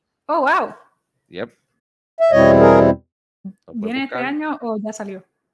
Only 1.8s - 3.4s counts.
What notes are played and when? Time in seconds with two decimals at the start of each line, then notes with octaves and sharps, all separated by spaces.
2.20 E5
2.31 E2 B2 G3 C4 E4 C#5 D#5
2.60 G#4 A#4